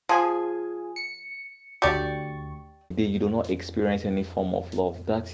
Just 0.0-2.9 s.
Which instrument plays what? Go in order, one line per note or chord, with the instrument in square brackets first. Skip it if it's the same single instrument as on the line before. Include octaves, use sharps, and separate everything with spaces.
[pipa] F3 [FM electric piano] F4 G#4 G#5
[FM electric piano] C#7
[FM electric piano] D2 C#6 [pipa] G4 D5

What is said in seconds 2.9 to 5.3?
day you do not experience any form of love. That